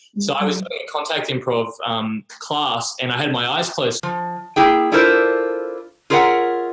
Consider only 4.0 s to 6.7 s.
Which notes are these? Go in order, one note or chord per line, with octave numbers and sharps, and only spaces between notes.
F3
A#3 E4 G#4 G5
D4 E4 F4 A4 A#4 C5
F4 G#4 A#4 C#5 E5 F#5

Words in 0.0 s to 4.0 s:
So I was doing a contact improv um, class, and I had my eyes closed